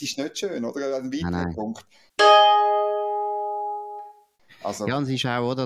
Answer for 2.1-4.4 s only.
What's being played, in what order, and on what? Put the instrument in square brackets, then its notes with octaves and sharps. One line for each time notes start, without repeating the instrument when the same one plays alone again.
[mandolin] G#4 D#5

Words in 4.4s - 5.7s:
Also, ja, und es ist auch, oder,